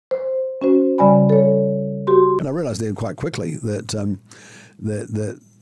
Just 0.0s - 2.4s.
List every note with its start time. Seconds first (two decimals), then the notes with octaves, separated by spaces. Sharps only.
0.11 C5
0.62 C#4 F#4 C5
0.98 C#3 G3 D5 G#5 B5
1.29 A4 C#5
2.07 F#4 G4 C6